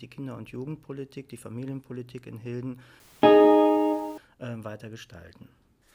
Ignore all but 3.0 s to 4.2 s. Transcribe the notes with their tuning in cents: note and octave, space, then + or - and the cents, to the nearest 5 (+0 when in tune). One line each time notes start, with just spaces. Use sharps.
D#4 -15 G#4 +0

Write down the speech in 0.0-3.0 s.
die Kinder- und Jugendpolitik, die Familienpolitik in Hilden